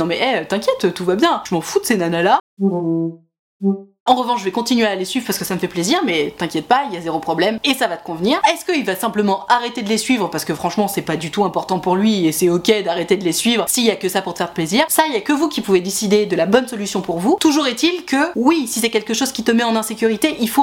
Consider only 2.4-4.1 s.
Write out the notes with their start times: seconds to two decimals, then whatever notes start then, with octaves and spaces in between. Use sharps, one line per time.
2.59 G3
2.70 F3
2.81 E3
3.61 G3